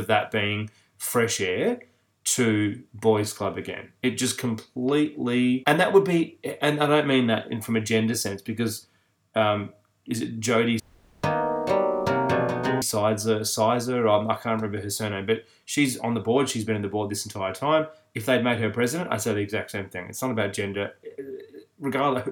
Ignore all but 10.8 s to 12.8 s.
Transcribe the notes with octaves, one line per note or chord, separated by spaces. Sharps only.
D#3 A#3 B3 E4 D#5
F#3 G3
C3 F#3 A#3 E4 A#4
B2 E3 F3 A3 D4
B3 D#4
C3 G#3 C4 D#4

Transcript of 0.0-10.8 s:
of that being fresh air to boys club again. It just completely, and that would be, and I don't mean that in from a gender sense because um, is it Jodie